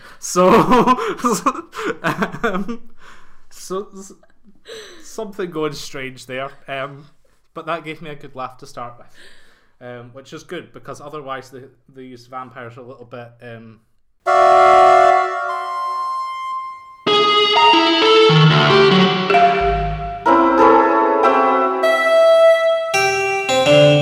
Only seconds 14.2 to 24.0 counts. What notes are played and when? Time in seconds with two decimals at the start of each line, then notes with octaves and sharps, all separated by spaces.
14.27 F#4 D5 E5 F5
15.49 C6
17.08 G#4
17.57 A#5
17.73 E4
18.02 A4
18.29 D#3
18.50 D2
18.70 G4
18.91 F#3
19.30 G4 F5
19.60 G#1
20.26 C4 C#4 E4 A#4
20.58 G#4 A4 B4 C#5
21.23 C4 F#4 E5 G5
21.84 E5
22.94 G4
23.49 C4
23.66 D3